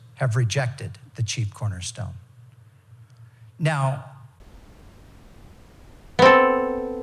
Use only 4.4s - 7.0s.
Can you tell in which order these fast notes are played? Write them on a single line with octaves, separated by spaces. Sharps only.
B3 C4 A4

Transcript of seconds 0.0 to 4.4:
have rejected the chief cornerstone. Now,